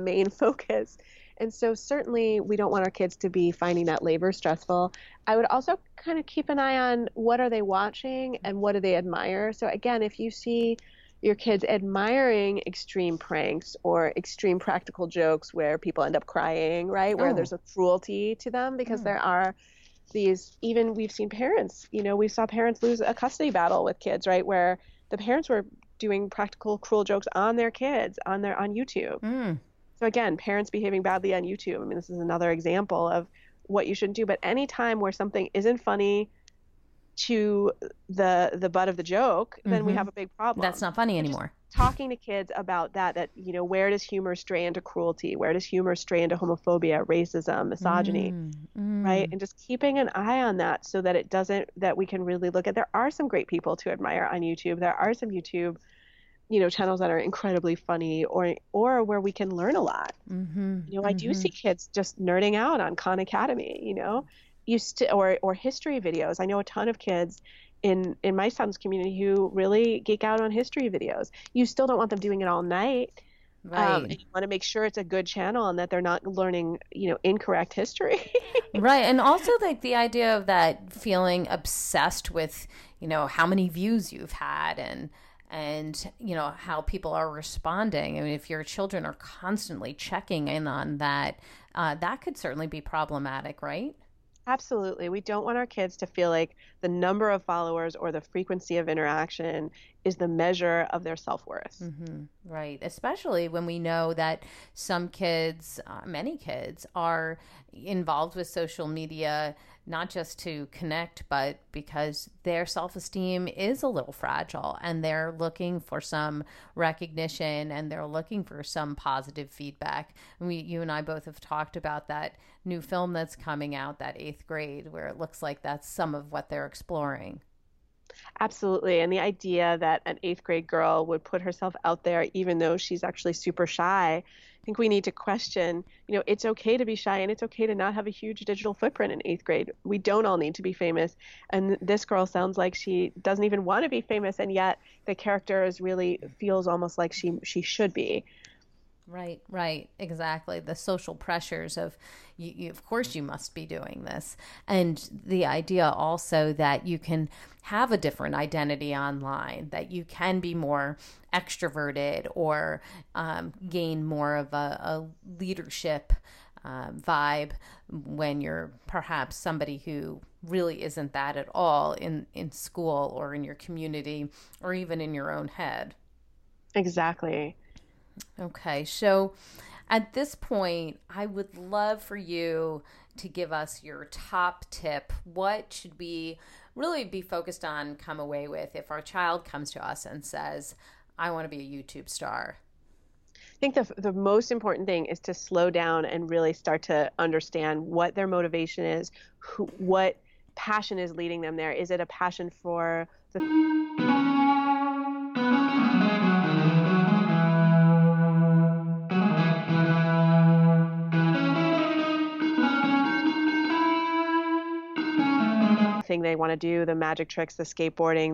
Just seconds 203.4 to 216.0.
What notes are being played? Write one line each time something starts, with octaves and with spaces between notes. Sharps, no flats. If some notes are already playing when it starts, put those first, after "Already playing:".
Already playing: D#4
B3
C#4
B3
C#4
C#4
A3
B3
F#3
G#3
F#3
D#3
D#3
E3
F#3
G#3
E3
F#3
G#3
D#3
E3
E3
E3
E3
C#4
E4
E4
D#4
D#4
D#4
B3
C#4
C#4
D#4
D#4
D#4
D#4
E4
D#4
C#4
A3
G#3
G#3